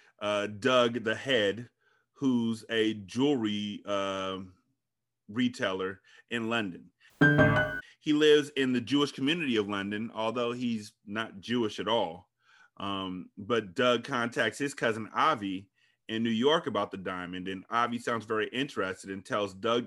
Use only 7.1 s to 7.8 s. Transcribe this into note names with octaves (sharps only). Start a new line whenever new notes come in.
D3 G6
A1 G6
F#6